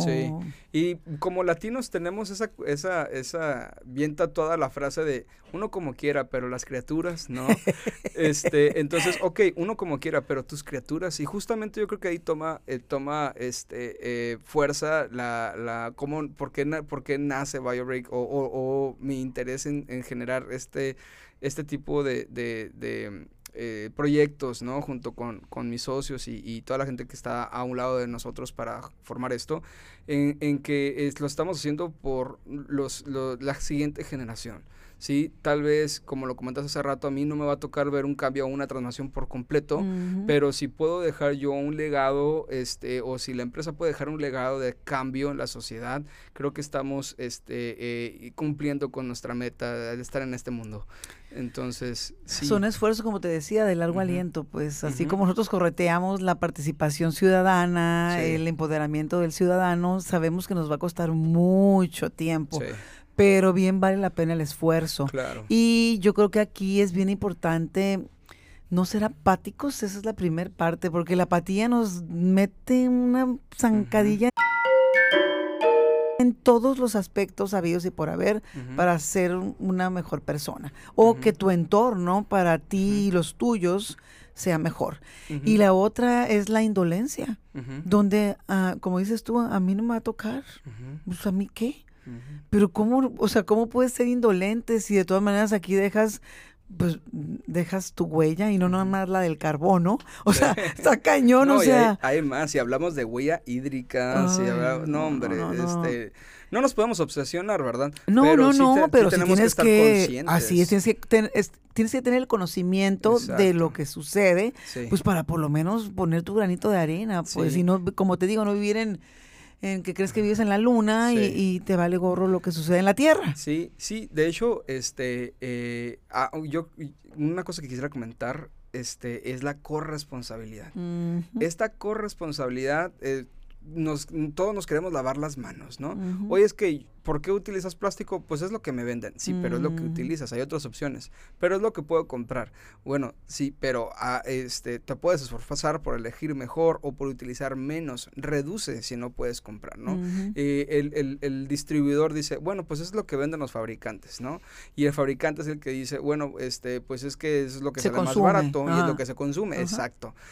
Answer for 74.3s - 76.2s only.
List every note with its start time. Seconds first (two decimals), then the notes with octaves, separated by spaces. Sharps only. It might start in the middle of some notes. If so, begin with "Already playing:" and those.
74.37 A#5 F6 B6
74.65 C5
74.94 G6 A6 C#7
75.11 D#4 F4 F#4 C#5 D5 G7
75.61 A#4 D#5 A5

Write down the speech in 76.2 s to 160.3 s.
en todos los aspectos habidos y por haber para ser una mejor persona. O que tu entorno para ti y los tuyos sea mejor. Y la otra es la indolencia, donde, ah, como dices tú, a mí no me va a tocar. Pues a mí qué. Pero cómo, o sea, cómo puedes ser indolente si de todas maneras aquí dejas pues dejas tu huella y no nada más la del carbono. O sea, está cañón, o sea. Hay, más, si hablamos de huella hídrica, si no, hombre, no, este, no nos podemos obsesionar, ¿verdad? No, no, no, pero si tienes que, así es, tienes que, tienes que tener el conocimiento de lo que sucede, pues para por lo menos poner tu granito de arena, pues, si no, como te digo, no vivir en en que crees que vives en la luna y, te vale gorro lo que sucede en la Tierra. Sí, sí, de hecho, este, eh, ah, yo, una cosa que quisiera comentar, este, es la corresponsabilidad. Esta corresponsabilidad, eh, nos, todos nos queremos lavar las manos, ¿no? Oye, es que, ¿por qué utilizas plástico? Pues es lo que me venden, sí, pero es lo que mm. utilizas, hay otras opciones, pero es lo que puedo comprar. Bueno, sí, pero ah, este, te puedes esforzar por elegir mejor o por utilizar menos, reduce si no puedes comprar, ¿no? el, el, distribuidor dice, bueno, pues es lo que venden los fabricantes, ¿no? Y el fabricante es el que dice, bueno, este, pues es que es lo que se sale más barato y es lo que se consume, exacto.